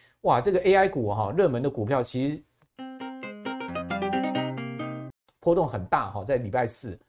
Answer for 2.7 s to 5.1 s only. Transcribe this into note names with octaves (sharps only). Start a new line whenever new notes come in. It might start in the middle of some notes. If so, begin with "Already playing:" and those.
C4
C4 A#4
G#3 C5
C4 A#4
A#4
F2
D#5
G3 F5
G4
C4 G4
D#4
C3 D#4
A#3
C3 D#4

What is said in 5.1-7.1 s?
波动很大哈，在礼拜四。